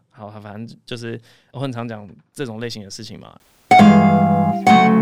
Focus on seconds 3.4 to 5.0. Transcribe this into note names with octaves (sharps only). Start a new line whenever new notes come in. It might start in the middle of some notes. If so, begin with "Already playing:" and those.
F#5
G2 E3 G#3 F5
D2 C#3 F#3 A3 F#5